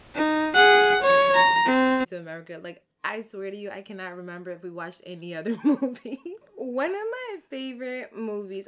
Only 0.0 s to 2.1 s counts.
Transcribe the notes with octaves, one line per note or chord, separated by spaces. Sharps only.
D#4
G#4 F#5
C#5
A#5
C4